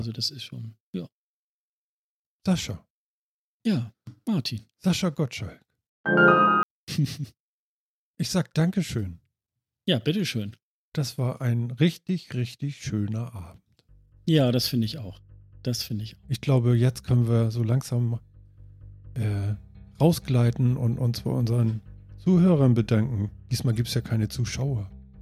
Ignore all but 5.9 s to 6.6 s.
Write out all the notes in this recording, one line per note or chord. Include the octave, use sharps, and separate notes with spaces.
D3 F3 G#3 G6
F6
D#6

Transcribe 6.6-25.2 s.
ich sag Dankeschön. Ja, bitteschön. Das war ein richtig, richtig schöner Abend. Ja, das finde ich auch. Das finde ich auch. Ich glaube, jetzt können wir so langsam äh, rausgleiten und uns bei unseren Zuhörern bedanken. Diesmal gibt es ja keine Zuschauer.